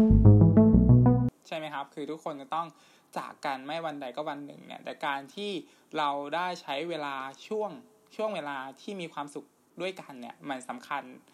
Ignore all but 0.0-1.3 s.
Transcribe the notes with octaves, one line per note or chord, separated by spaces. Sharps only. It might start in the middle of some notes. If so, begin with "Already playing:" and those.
Already playing: A3
G#1
G#2
E3
A3
B1
B2
B3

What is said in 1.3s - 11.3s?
ใช่ไหมครับ คือทุกคนจะต้องจากกันไม่วันใดก็วันหนึ่งเนี่ย แต่การที่เราได้ใช้เวลาช่วงช่วงเวลาที่มีความสุขด้วยกันเนี่ยมันสำคัญ